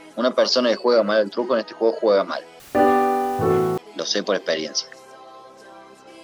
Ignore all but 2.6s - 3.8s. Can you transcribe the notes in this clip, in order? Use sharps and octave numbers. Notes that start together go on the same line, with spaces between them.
B3 D4 G4 D5
A2 E3 B3 F#4 A4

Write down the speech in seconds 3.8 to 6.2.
Lo sé por experiencia.